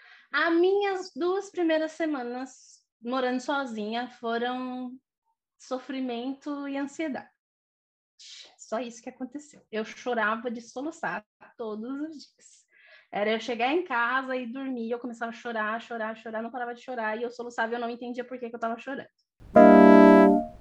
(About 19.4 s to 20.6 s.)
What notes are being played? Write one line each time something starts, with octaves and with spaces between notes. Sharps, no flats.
G3 A#3 D4 E4 D#5 F5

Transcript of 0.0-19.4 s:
As minhas duas primeiras semanas morando sozinha foram sofrimento e ansiedade. Só isso que aconteceu. Eu chorava de soluçar todos os dias. Era eu chegar em casa e dormir, eu começava a chorar, chorar, chorar, não parava de chorar, e eu soluçava e eu não entendia por que, que eu estava chorando.